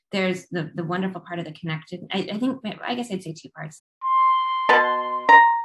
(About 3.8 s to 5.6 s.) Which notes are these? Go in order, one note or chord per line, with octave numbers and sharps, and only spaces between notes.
C6
B2 B4 A5
A#5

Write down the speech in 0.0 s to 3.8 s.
there's the the wonderful part of the connected. I, I think I guess I'd say two parts.